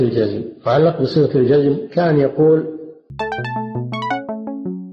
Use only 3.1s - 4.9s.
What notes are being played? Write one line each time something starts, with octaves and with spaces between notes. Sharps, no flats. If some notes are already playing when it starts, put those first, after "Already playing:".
Already playing: C#2
A3 A5
G5
B2
A5
A3
B2
A3 C#6
B5
C#4 F#5
A3
C#4
F#3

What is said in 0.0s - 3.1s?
الجزم معلق بصيغة الجزم كان يقول